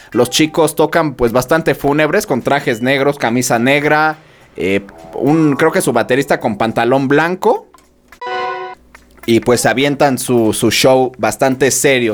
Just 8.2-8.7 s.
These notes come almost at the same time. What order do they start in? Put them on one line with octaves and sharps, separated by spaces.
B4 F#4 C5